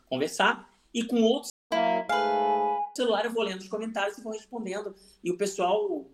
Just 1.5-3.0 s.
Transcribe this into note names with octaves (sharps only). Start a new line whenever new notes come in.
F#3 A#3 E4
G#2 A3 G#4 B4 F5 G#5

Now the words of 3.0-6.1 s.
celular eu vou lendo os comentários e vou respondendo. E o pessoal